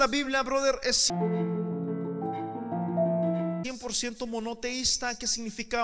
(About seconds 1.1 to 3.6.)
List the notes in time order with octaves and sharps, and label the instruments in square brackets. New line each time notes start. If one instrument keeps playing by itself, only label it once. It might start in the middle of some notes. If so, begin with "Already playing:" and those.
Already playing: [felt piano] F3 [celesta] F5
[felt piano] A3
E3
A3
C#3
A3
A3
[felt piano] A2 [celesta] G5
[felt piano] A2
A#3
[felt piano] F3 [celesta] F5
[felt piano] F3
[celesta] E5
[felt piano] F3
E4
E4